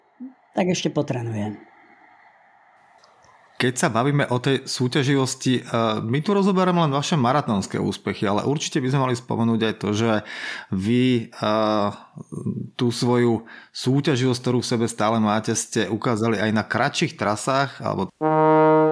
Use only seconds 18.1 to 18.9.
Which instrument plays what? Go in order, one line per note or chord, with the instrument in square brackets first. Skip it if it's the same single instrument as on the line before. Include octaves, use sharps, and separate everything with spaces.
[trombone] D#3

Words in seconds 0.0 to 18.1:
tak ešte potrenujem. Keď sa bavíme o tej súťaživosti, eh, my tu rozoberáme len vaše maratónske úspechy, ale určite by sme mali spomenúť aj to, že vy eh, tú svoju súťaživosť, ktorú v sebe stále máte, ste ukázali aj na kratších trasách, alebo